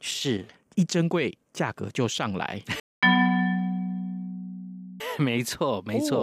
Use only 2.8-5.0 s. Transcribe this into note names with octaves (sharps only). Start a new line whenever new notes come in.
F#3 B3